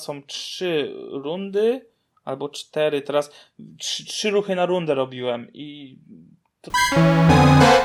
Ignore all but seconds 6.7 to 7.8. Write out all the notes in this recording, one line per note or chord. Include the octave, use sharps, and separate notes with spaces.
B5 G6 G#6 C7
E3 C#4
F2 D3 B3 C4 G#5 D#6
A#3 A4 B4 C5 F#5 G#5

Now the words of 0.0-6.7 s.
są trzy rundy albo cztery, teraz trzy, trzy ruchy na rundę robiłem i to